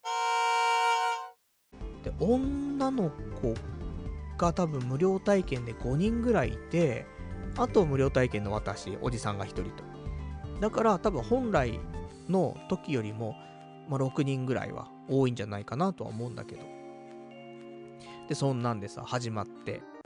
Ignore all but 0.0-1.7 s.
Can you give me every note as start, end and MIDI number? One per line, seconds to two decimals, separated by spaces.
0.06 1.28 70
0.06 1.28 72
0.06 1.28 78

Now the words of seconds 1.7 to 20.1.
で、女の子 が多分無料体験で5人ぐらいいて、あと無料体験の私、おじさんが1人と。だから多分本来の時よりも、まあ、6人ぐらいは多いんじゃないかなとは思うんだけど。で、そんなんでさ、始まって、